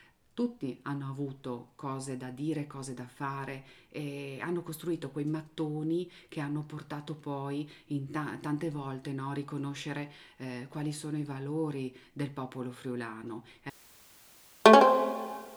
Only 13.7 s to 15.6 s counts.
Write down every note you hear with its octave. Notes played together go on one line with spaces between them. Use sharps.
A3
C#4
C4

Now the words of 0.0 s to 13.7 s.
tutti hanno avuto cose da dire, cose da fare e hanno costruito quei mattoni che hanno portato poi ta- tante volte no, a riconoscere eh, quali sono i valori del popolo friulano e